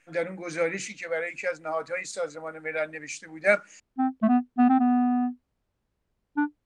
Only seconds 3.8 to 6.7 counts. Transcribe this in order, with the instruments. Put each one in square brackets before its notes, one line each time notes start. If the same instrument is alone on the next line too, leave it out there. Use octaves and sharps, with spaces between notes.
[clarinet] C4
A3
B3
B3
C4
B3
D4